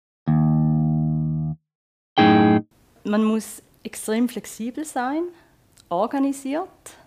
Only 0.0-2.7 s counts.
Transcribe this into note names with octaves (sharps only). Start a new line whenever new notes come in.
D#2
F#2 A2 D#4 G#4 G5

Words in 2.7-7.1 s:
Man muss extrem flexibel sein, organisiert,